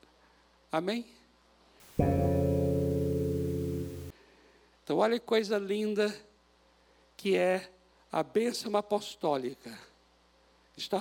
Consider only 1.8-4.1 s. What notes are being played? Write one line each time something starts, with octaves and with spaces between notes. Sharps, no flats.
F2 C#3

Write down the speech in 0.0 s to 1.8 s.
Amém?